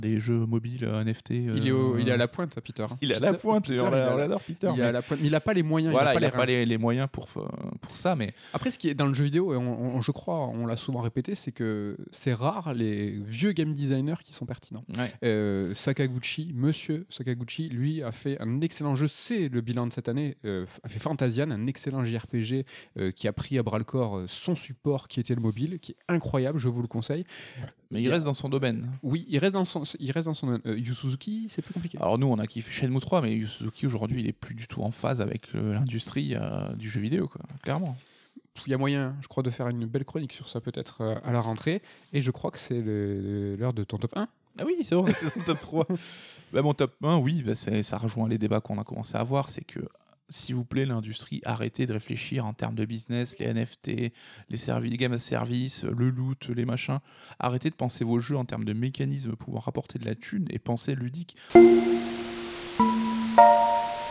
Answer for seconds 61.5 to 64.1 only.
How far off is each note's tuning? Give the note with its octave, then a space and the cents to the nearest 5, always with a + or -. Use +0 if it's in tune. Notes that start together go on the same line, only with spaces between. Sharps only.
A#3 +10 F4 -5
A3 +30 B5 -10
D5 +10 F5 +0 A#5 +0